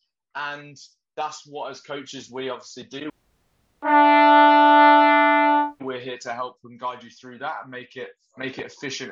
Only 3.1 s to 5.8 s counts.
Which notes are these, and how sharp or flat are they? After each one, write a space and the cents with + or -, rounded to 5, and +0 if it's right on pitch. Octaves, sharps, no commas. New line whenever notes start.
D4 +0 E5 +0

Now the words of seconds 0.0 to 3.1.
And that's what as coaches we obviously do.